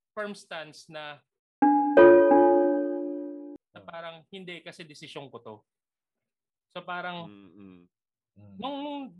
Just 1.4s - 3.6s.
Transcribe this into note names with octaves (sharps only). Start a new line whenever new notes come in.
D4
F4 A4 C#5
D4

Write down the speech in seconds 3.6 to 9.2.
na oh. parang hindi kasi desisyon ko to. So parang mm-hmm. nung, nung